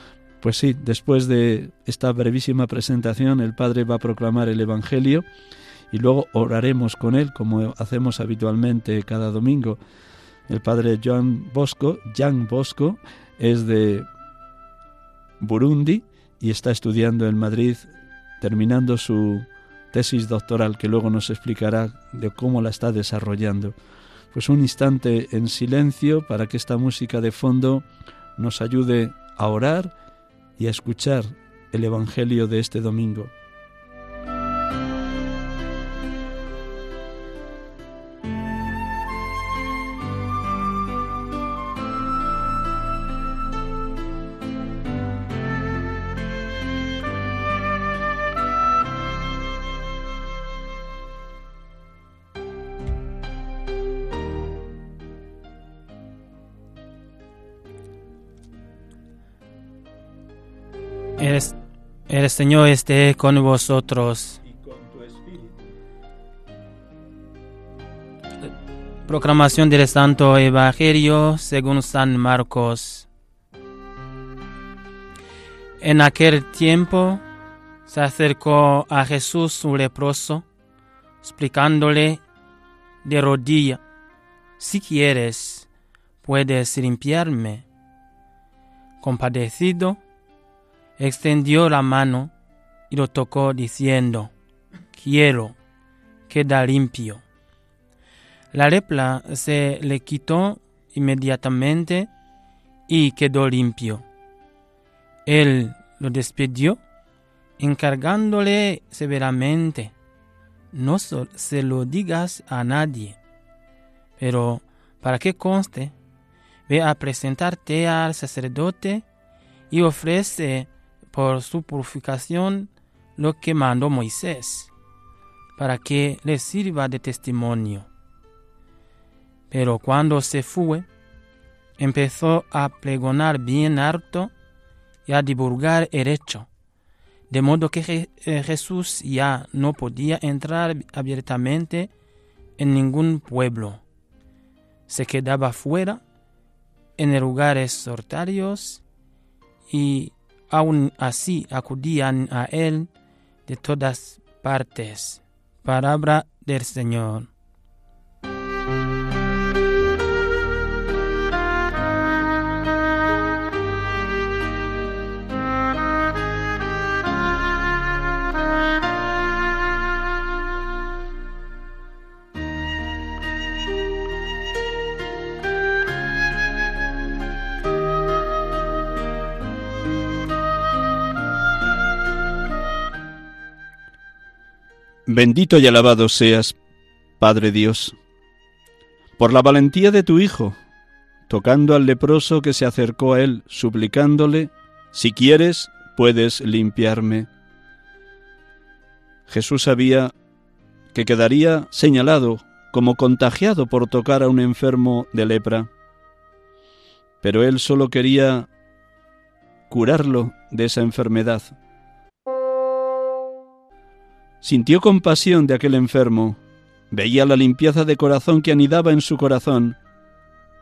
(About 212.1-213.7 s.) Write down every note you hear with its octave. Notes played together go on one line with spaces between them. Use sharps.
C4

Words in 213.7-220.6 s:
Sintió compasión de aquel enfermo Veía la limpieza de corazón que anidaba en su corazón,